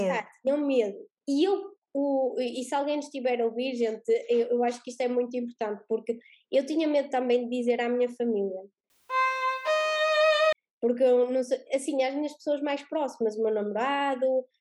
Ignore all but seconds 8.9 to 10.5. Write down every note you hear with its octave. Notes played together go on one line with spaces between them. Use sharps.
C5
D#5